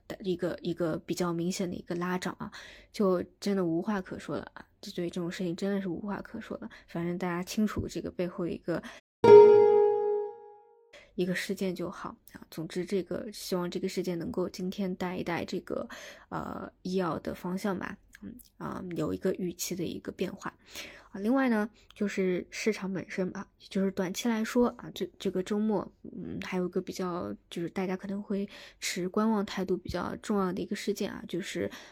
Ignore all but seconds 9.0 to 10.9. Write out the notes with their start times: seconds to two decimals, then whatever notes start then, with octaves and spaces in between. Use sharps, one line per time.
9.24 G#4 A#4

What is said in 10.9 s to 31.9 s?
一个事件就好啊。总之，这个希望这个事件能够今天带一带这个呃医药的方向吧。嗯啊，有一个预期的一个变化啊。另外呢，就是市场本身吧，就是短期来说啊，这这个周末，嗯，还有一个比较，就是大家可能会持观望态度比较重要的一个事件啊，就是